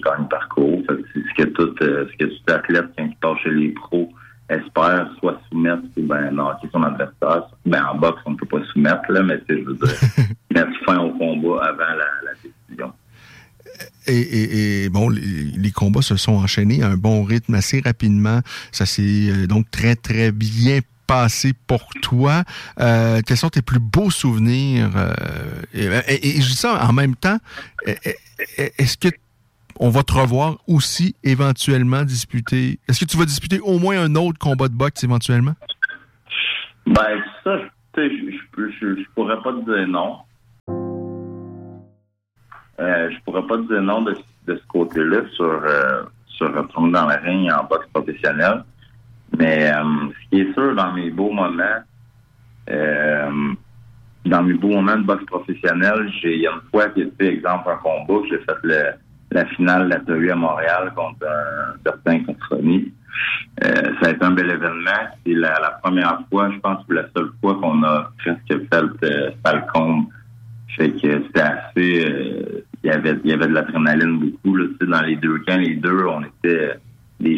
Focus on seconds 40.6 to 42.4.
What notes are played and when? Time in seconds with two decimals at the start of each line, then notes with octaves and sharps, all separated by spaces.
40.67 G#2 F3 C4 F4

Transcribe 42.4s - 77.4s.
Je pourrais pas te dire non de, de ce côté-là sur, euh, sur retourner dans le ring en boxe professionnelle. Mais euh, ce qui est sûr, dans mes beaux moments, euh, dans mes beaux moments de boxe professionnelle, j'ai il y a une fois tu sais, exemple, un combat, que j'ai fait le, la finale de la TAU à Montréal contre un certain Controni. Euh, ça a été un bel événement. C'est la, la première fois, je pense, ou la seule fois qu'on a presque fait euh, Falcon. Fait que c'était assez. Il y avait il y avait de l'adrénaline beaucoup. Là, tu sais, dans les deux camps, les deux, on était euh, des